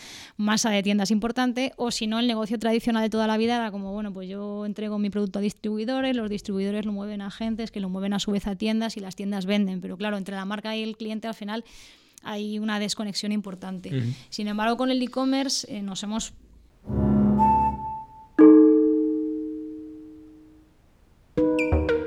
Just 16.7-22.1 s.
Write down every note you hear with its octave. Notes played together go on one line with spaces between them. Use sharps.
C#2 G#2 B2
A5
D#4 A4
D#4 B4
D7
D#2
A#4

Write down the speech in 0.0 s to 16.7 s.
masa de tiendas importante, o si no, el negocio tradicional de toda la vida era como, bueno, pues yo entrego mi producto a distribuidores, los distribuidores lo mueven a agentes, que lo mueven a su vez a tiendas y las tiendas venden, pero claro, entre la marca y el cliente al final hay una desconexión importante. Sin embargo, con el e-commerce eh, nos hemos